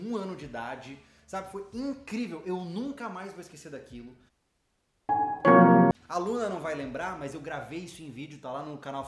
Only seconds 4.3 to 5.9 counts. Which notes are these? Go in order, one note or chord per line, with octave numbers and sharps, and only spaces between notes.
G#5
C3 F3 F#3 A#3 C#5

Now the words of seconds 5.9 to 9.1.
A Luna não vai lembrar, mas eu gravei isso em vídeo, tá lá no canal